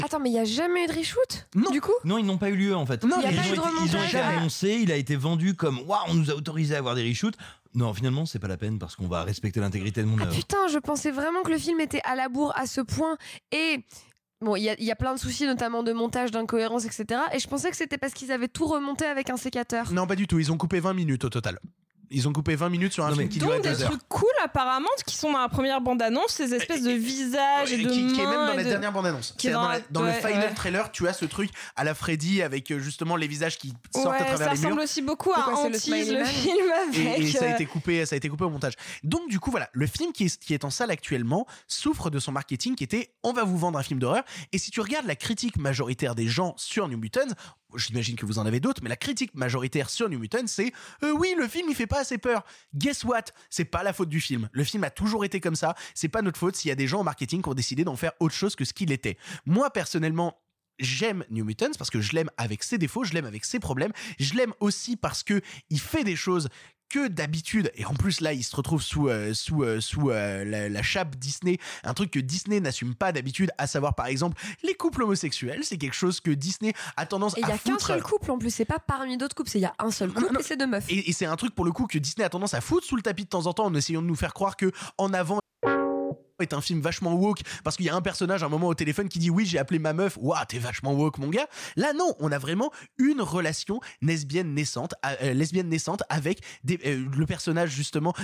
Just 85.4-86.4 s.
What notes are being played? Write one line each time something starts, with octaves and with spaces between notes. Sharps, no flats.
C#4 G4 A#4